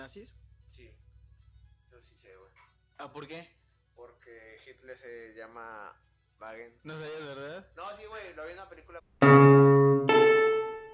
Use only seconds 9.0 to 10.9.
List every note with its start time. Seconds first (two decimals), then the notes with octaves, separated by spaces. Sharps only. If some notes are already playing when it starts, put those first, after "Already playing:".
9.22 C#3
10.09 A4